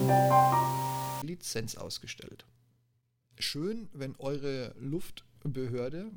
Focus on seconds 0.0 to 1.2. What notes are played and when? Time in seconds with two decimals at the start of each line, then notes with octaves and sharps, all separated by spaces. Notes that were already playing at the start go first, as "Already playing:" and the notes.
Already playing: C3 G3
0.08 D5 G5
0.30 G5 C6
0.52 A#5 D6